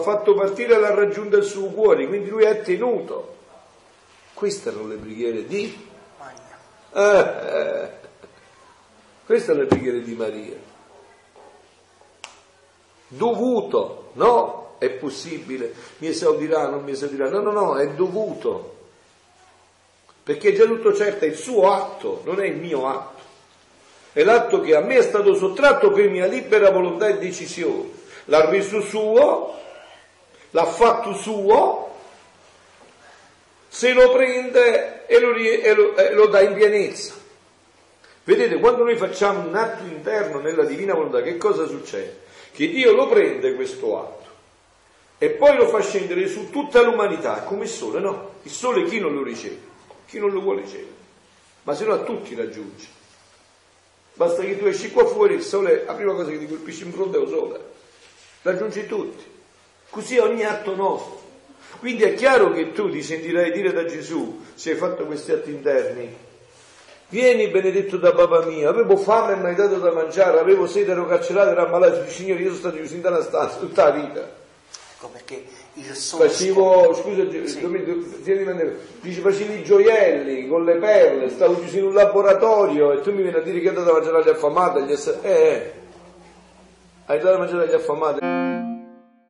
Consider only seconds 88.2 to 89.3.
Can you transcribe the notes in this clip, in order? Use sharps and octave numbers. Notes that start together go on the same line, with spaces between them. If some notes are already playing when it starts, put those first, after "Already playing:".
Already playing: F3 C4
A#3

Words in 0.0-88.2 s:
fatto partire e l'ha raggiunto il suo cuore, quindi lui è tenuto. Queste erano le preghiere di eh, eh. Questa è la preghiera di Maria. Dovuto, no? È possibile, mi esaudirà, non mi esaudirà. No, no, no, è dovuto. Perché è già tutto certo, è il suo atto, non è il mio atto. È l'atto che a me è stato sottratto per mia libera volontà e decisione. L'ha reso suo, l'ha fatto suo, se lo prende e lo, e lo, e lo dà in pienezza. Vedete, quando noi facciamo un atto interno nella divina volontà, che cosa succede? Che Dio lo prende questo atto e poi lo fa scendere su tutta l'umanità, come il sole, no? Il sole chi non lo riceve? Chi non lo vuole ricevere? Ma se no a tutti raggiunge. Basta che tu esci qua fuori, il sole, la prima cosa che ti colpisce in fronte è il sole. Raggiungi tutti. Così ogni atto nostro. Quindi è chiaro che tu ti sentirai dire da Gesù, se hai fatto questi atti interni, Vieni benedetto da papà mio, avevo fame e mi hai dato da mangiare, avevo sete, ero carcerato, ero ammalato, Signore, io sono stato chiuso in tutta la vita. Ecco perché il solo Facevo, scusa, sì. dice facevi i gioielli con le perle, stavo chiuso in un laboratorio e tu mi vieni a dire che hai dato da mangiare agli affamati, agli assetati. Eh, eh, hai dato da mangiare agli affamati,